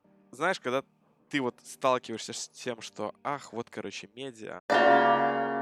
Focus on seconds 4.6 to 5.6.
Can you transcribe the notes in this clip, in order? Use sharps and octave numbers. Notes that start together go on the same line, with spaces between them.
C#3 A#3 F4 F#4 D5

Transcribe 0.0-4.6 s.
знаешь, когда ты вот сталкиваешься с тем, что, ах, вот, короче, медиа,